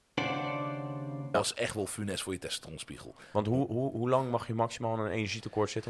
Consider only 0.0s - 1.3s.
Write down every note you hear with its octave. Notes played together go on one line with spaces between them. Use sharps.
D#2 C#3 D4 C5 D5 F#5